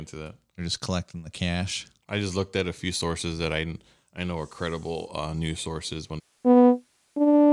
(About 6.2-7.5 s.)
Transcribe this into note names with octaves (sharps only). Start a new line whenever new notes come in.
B3
D4